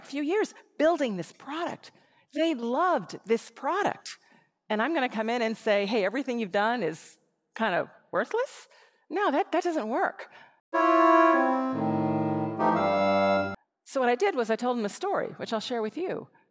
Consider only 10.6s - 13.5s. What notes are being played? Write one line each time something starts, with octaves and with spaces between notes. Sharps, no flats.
E4 F4 C#5
C4
A2 D#3
E3 F3 A3 D#4 G4
G2 G3 F5 E6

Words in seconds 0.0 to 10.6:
A few years building this product. They loved this product. And I'm going to come in and say, hey, everything you've done is kind of worthless? No, that, that doesn't work.